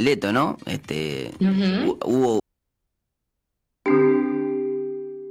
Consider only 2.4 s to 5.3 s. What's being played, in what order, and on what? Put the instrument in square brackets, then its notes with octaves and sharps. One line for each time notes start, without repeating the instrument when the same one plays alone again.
[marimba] D3 C4 D4 [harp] G4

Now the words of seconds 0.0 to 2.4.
Leto, ¿no? Este, hubo